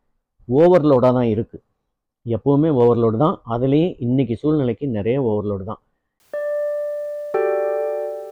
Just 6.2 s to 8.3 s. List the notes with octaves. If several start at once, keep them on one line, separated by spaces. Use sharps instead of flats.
D5
F#4 G4 A4 D5 G5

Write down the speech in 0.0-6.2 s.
ஓவர்லோடாக தான் இருக்குது எப்போவுமே ஓவர்லோடு தான். அதுலேயும் இன்றைக்கி சூழ்நிலைக்கு நிறைய ஓவர்லோடு தான்.